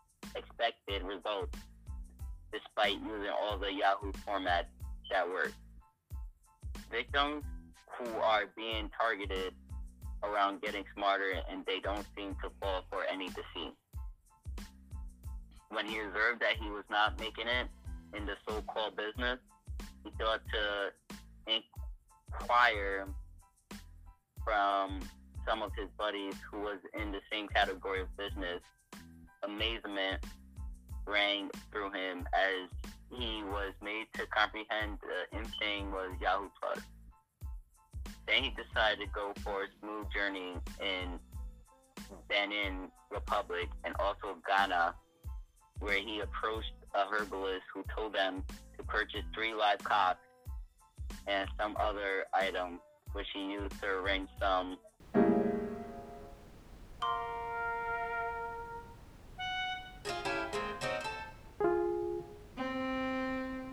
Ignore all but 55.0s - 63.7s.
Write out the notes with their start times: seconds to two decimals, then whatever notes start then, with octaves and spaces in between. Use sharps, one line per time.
55.14 A2 C#3 G3 G#3 A#3
57.02 A#4 F5 C6 D6 G7
59.38 F#5
60.05 F4 F#4 G#4
60.25 C#4 E4 G4 A4
60.53 G#3 A#3 C4
60.81 C4 C#4 D#4 F#4
61.01 A4 C5
61.60 F4 G#4
62.57 C4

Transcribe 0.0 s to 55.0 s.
expected results, despite using all the Yahoo formats that work. Victims who are being targeted around getting smarter and they don't seem to fall for any deceit. When he observed that he was not making it in the so-called business, he thought to inquire from some of his buddies who was in the same category of business. Amazement rang through him as he was made to comprehend the insane was Yahoo Plus. Then he decided to go for a smooth journey in Benin Republic and also Ghana, where he approached a herbalist who told them to purchase three live cocks and some other items, which he used to arrange some